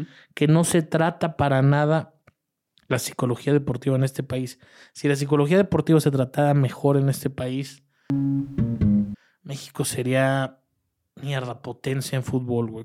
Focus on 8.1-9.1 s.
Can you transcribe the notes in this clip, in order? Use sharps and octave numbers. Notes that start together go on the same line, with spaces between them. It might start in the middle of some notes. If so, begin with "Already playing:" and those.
Already playing: C#3
A#2
G#2